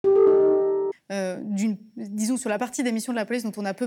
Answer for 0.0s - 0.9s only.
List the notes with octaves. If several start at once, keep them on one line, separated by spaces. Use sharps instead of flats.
G4
A4
D#4